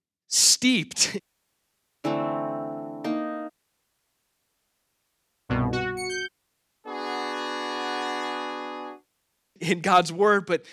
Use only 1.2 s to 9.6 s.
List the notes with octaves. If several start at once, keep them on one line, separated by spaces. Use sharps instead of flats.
D3 E3 A3 C4
A#3 D#4
C2 G2 B2
F#4
C#7
G6
B3 D4 F#4 G#4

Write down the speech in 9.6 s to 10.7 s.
in God's word, but